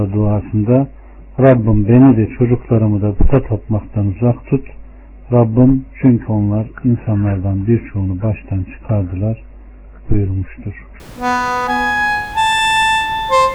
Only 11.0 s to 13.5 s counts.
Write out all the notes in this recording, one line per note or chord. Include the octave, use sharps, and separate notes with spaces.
B3
G#5
A5
C5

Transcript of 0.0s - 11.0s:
da duasında Rabbim beni de çocuklarımı da puta tapmaktan uzak tut. Rabbim çünkü onlar insanlardan birçoğunu baştan çıkardılar buyurmuştur.